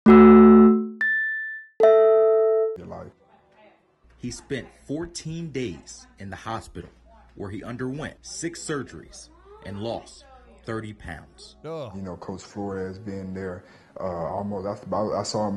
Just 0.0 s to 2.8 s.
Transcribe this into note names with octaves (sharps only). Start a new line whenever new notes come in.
A3 F#4 E6
A6
A4 E5